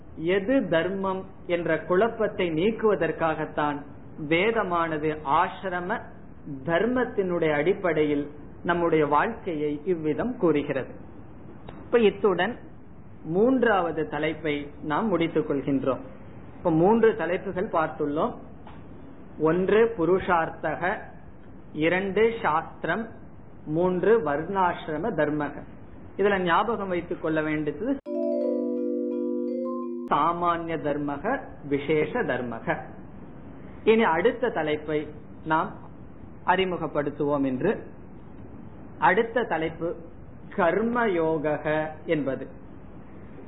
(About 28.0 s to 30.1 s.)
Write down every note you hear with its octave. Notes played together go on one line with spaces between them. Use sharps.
B3 D4 F4 D5
E5
D5
C5
B3 D4 F4 B4
B3 D4 F4
B3 D4 F4
B3 F4 C5
C6
B3 F4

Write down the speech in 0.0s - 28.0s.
எது தர்மம் என்ற குழப்பத்தை நீக்குவதற்காகத்தான் வேதமானது ஆசிரம தர்மத்தினுடைய அடிப்படையில் நம்முடைய வாழ்க்கையை இவ்விதம் கூறுகிறது. இப்ப இத்துடன் மூன்றாவது தலைப்பை நாம் முடித்துக் கொள்கின்றோம். இப்ப மூன்று தலைப்புகள் பார்த்துள்ளோம். ஒன்று புருஷார்த்தக இரண்டு சாஸ்திரம் மூன்று வர்ணாசிரம தர்மக. இதுல ஞாபகம் வைத்துக் கொள்ள வேண்டியது